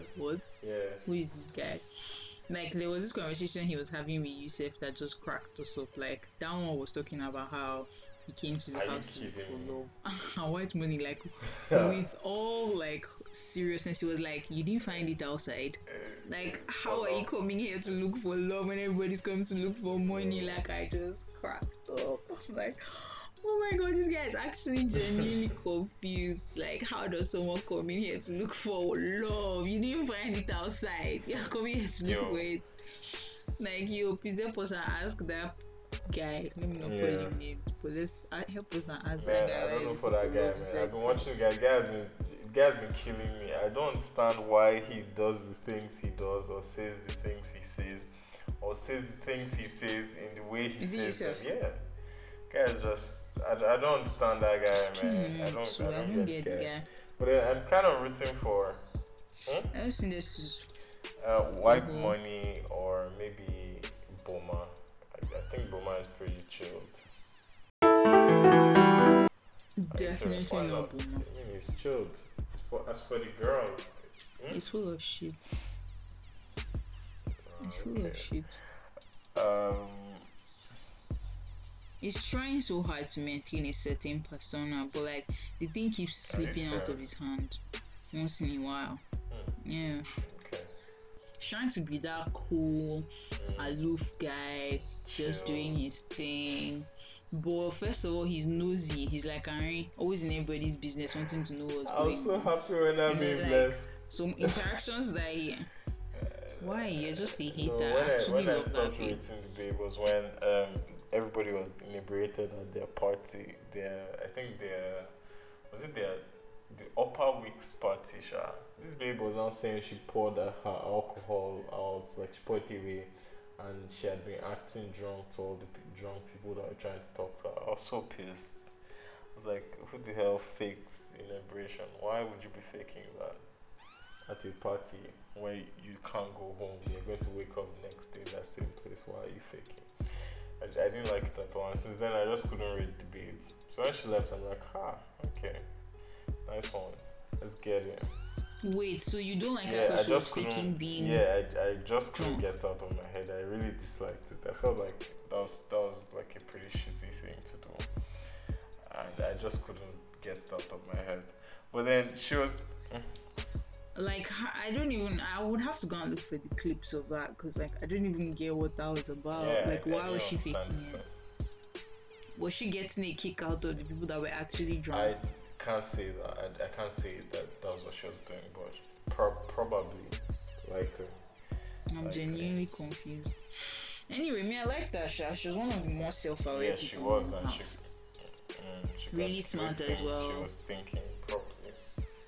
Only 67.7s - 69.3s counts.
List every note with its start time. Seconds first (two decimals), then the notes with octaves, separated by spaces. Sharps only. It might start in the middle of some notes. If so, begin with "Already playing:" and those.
67.82 E4 A4
68.05 A3
68.13 G4
68.28 E3
68.44 F#4
68.52 E3
68.75 G3 F#4
68.98 B3
69.06 E4